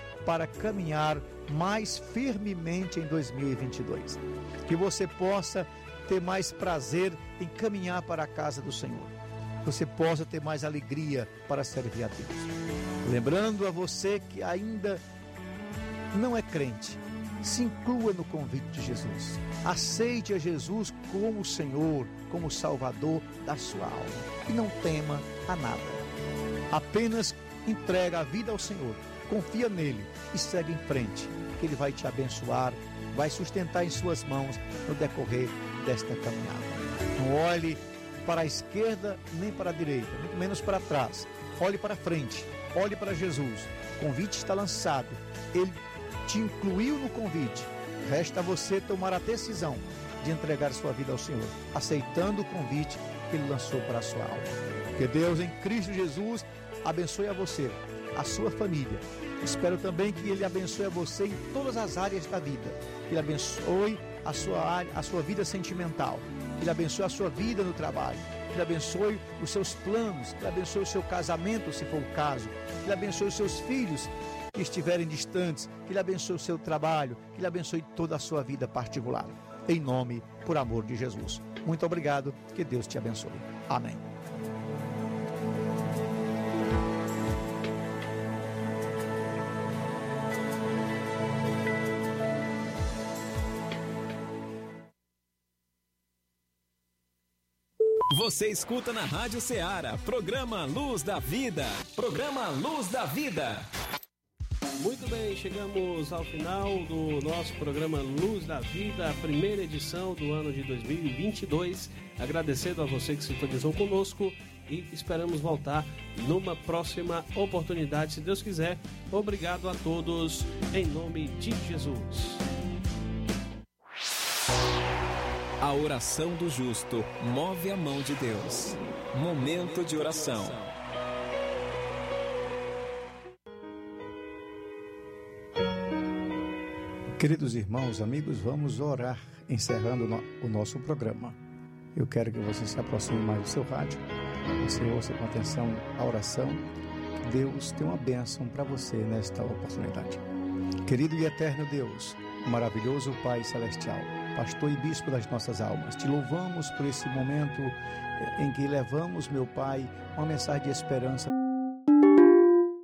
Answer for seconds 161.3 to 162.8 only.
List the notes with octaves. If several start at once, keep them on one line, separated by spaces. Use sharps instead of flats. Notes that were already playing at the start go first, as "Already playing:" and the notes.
Already playing: C4
D4
G4
F4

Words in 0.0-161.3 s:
para caminhar mais firmemente em 2022. Que você possa ter mais prazer em caminhar para a casa do Senhor. Você possa ter mais alegria para servir a Deus. Lembrando a você que ainda não é crente, se inclua no convite de Jesus. Aceite a Jesus como Senhor, como Salvador da sua alma. E não tema a nada. Apenas entrega a vida ao Senhor, confia nele e segue em frente, que ele vai te abençoar, vai sustentar em suas mãos no decorrer desta caminhada. Não olhe para a esquerda nem para a direita, muito menos para trás. Olhe para frente, olhe para Jesus. O convite está lançado. Ele te incluiu no convite. Resta a você tomar a decisão de entregar sua vida ao Senhor, aceitando o convite que Ele lançou para a sua alma. Que Deus em Cristo Jesus abençoe a você, a sua família. Espero também que Ele abençoe a você em todas as áreas da vida. Que Ele abençoe a sua, área, a sua vida sentimental. Que Ele abençoe a sua vida no trabalho. Que Ele abençoe os seus planos. Que Ele abençoe o seu casamento, se for o caso. Que Ele abençoe os seus filhos que estiverem distantes, que Ele abençoe o seu trabalho, que Ele abençoe toda a sua vida particular. Em nome, por amor de Jesus. Muito obrigado, que Deus te abençoe. Amém. Você escuta na Rádio Ceará, programa Luz da Vida. Programa Luz da Vida. Muito bem, chegamos ao final do nosso programa Luz da Vida, a primeira edição do ano de 2022. Agradecendo a você que sintonizou conosco e esperamos voltar numa próxima oportunidade, se Deus quiser. Obrigado a todos, em nome de Jesus. A oração do justo move a mão de Deus. Momento de oração. Queridos irmãos, amigos, vamos orar encerrando o nosso programa. Eu quero que você se aproxime mais do seu rádio, você ouça com atenção a oração. Deus tem uma bênção para você nesta oportunidade. Querido e eterno Deus, maravilhoso Pai Celestial, pastor e bispo das nossas almas. Te louvamos por esse momento eh, em que levamos, meu Pai, uma mensagem de esperança